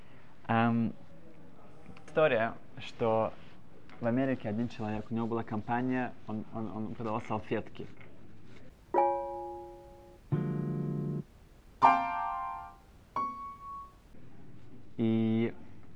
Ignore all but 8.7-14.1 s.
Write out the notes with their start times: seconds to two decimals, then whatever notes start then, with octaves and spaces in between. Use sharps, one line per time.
8.94 F4 C#5 G#5
10.32 D3 F3 F#3 G#3 A#3
11.82 F5 G5 A5 A#5 C6 D6
13.16 C#6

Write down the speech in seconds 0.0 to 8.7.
Эм, история, что в Америке один человек, у него была компания, он, он, он продавал салфетки.